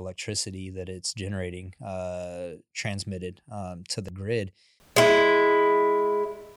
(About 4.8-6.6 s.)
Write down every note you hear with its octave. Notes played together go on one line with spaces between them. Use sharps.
G#3 E4